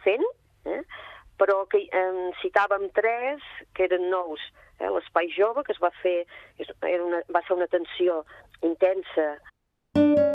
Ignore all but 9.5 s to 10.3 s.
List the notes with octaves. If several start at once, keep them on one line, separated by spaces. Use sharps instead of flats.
D4
C#4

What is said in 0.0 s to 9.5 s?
fent, eh, però que eh, citàvem tres que eren nous. Eh, L'Espai Jove, que es va fer, era una, va ser una atenció intensa